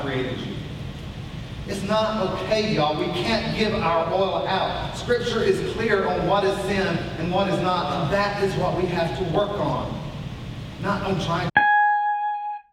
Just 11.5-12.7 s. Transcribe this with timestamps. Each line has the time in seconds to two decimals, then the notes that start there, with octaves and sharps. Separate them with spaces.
11.57 G#5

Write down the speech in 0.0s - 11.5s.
created you. It's not okay, y'all. We can't give our oil out. Scripture is clear on what is sin and what is not, and that is what we have to work on. Not on trying